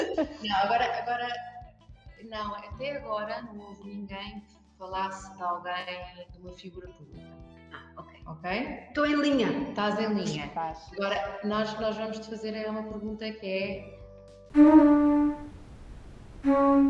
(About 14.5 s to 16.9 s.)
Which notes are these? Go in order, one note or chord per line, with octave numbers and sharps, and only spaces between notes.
D4
D#4
D4
C#4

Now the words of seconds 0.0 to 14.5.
Não, agora, agora, não, até agora não houve ninguém que falasse de alguém, de uma figura pública. Ah, ok. Ok? Estou em linha. Estás em linha. Agora, nós, nós vamos te fazer uma pergunta que é